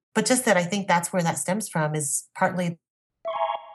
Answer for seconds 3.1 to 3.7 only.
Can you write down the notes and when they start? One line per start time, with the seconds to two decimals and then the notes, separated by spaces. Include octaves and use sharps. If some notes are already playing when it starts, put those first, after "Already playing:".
3.25 E5
3.28 C#6
3.30 C6
3.33 G#5
3.36 A#5